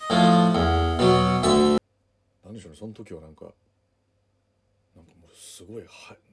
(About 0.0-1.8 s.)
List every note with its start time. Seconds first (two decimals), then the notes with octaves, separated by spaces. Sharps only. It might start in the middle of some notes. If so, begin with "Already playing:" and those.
Already playing: D#5
0.10 A2 F3
0.55 E2
0.99 B2 F#3
1.43 D2 E5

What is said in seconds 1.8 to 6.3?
なんでしょうねその時はなんかなんかもうすごいは